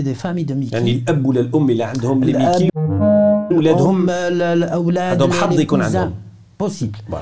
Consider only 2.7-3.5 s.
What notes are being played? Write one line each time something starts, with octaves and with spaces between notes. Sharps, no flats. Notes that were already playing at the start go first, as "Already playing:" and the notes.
D#3
G2
G#3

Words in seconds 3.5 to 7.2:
ولادهم الاولاد عندهم حظ يكون عندهم possible.